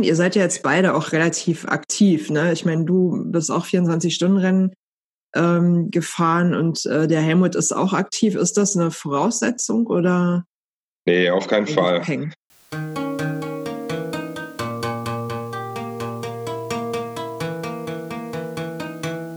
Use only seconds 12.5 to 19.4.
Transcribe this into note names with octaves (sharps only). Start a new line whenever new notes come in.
D#3
C#4
D#3
C#4
A#3
E3
D#4
D#4
A#2
A#2
A#2
A#2
G4
A#3
A#2
A#3
E4
A#3
A#3
E4
E3
A#3
E3
A#3
E3
E3
D#4
E3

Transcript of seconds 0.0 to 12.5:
Ihr seid ja jetzt beide auch relativ aktiv, ne? Ich meine, du bist auch 24-Stunden-Rennen ähm, gefahren und äh, der Helmut ist auch aktiv. Ist das eine Voraussetzung oder? Nee, auf keinen Fall. Hängen?